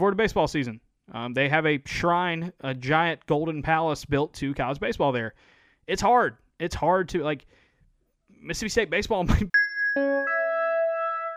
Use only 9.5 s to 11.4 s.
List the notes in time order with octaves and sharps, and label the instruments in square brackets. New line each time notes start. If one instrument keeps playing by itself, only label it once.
[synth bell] G#6
[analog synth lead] C#4
E5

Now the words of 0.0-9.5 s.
forward to baseball season. Um, they have a shrine, a giant golden palace built to college baseball there. It's hard. It's hard to like. Mississippi State baseball might